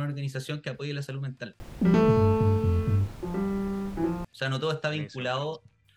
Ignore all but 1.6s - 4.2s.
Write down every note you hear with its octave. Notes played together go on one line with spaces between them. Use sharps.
F3 G3
E3 A3
A2
G2
G2
F2
G2
F3
G3
E3
F3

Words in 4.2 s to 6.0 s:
O sea, no todo está vinculado